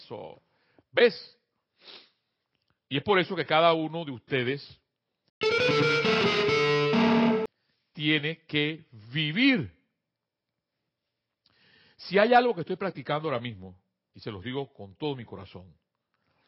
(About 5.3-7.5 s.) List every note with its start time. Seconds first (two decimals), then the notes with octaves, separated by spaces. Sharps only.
5.43 A4
5.52 A#4
5.60 D3 B4
5.71 A4
5.82 A#4
6.04 G3 A#3 A4
6.21 G4
6.26 G#4
6.48 D3 A4
6.93 G3 A#3